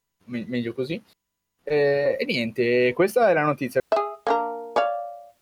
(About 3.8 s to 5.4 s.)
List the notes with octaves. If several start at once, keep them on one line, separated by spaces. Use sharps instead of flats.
G#4 E5
A#3 D4 A#4
C#5 D5 F5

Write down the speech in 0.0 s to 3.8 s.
me, meglio così. Eh, e niente, questa è la notizia.